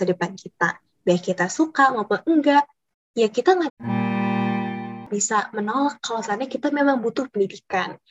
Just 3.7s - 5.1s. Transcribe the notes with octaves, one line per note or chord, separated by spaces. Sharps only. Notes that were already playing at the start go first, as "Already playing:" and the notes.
A#2 G3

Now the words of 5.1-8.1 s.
bisa menolak kalau seandainya kita memang butuh pendidikan.